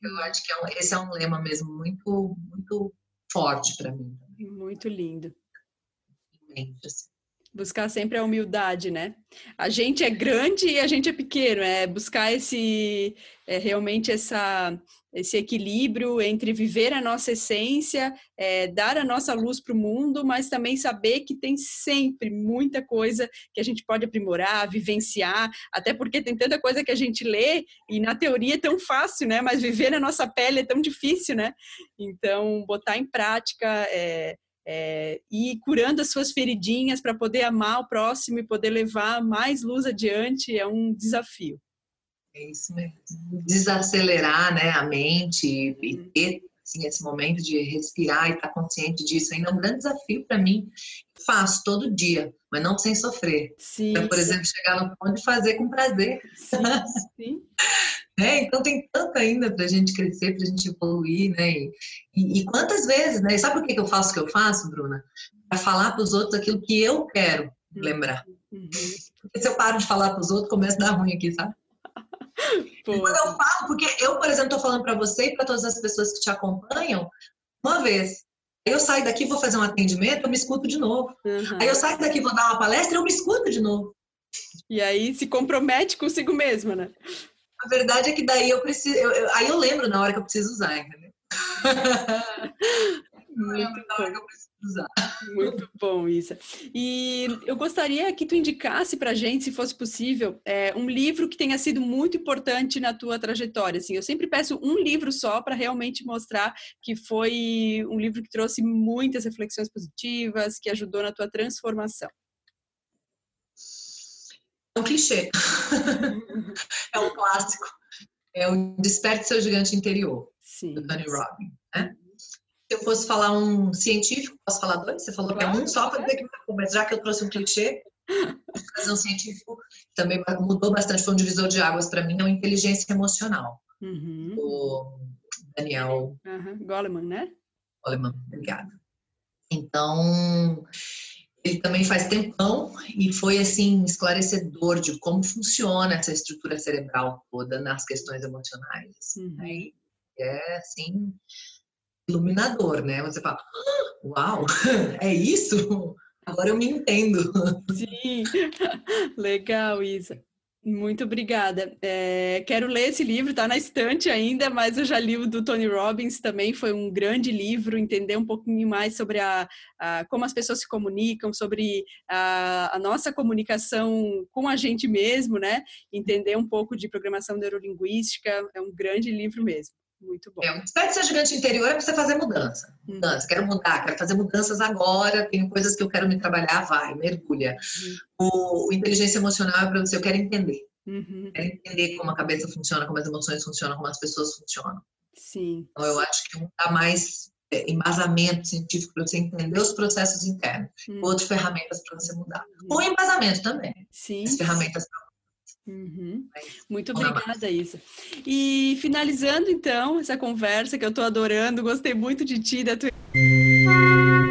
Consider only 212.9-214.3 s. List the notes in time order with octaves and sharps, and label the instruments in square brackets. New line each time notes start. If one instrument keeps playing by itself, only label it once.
[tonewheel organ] C3 [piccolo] C7
[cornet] F#4